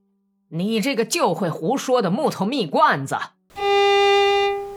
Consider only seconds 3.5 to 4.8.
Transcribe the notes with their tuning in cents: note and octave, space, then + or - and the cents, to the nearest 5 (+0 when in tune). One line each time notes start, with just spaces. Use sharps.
G4 +35